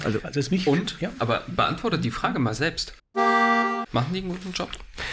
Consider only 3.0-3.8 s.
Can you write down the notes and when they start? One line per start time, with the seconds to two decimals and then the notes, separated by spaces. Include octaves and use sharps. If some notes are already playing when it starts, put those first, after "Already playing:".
3.16 A#3 G4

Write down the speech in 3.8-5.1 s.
Machen die einen guten Job?